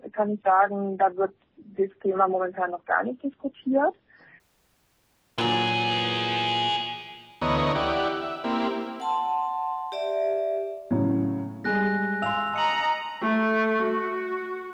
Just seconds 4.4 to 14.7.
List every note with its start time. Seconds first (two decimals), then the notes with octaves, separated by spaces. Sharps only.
5.38 A#2 E3 F#3 G#4
7.42 D2 E3 B3 C#5 D#5 A#5
7.75 E4 G4 D5 F#5
8.21 E5
8.44 A#3 C4 E4 G4
9.00 F#5 A5 C6
9.92 G4 D5 E5
10.91 A2 C#3 F#3
11.64 G3 G#3 G#5 F#6 A#6
12.22 F5 G#5 C6 E6 F7
12.54 D#5 A5 A#5 C#7 F#7
13.21 A3
13.83 F#4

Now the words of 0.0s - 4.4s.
kann ich sagen, da wird das Thema momentan noch gar nicht diskutiert.